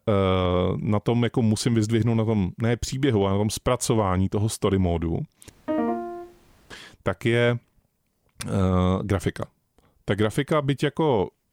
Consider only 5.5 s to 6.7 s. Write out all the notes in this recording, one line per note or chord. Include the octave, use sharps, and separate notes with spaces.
D#4
A#3
F4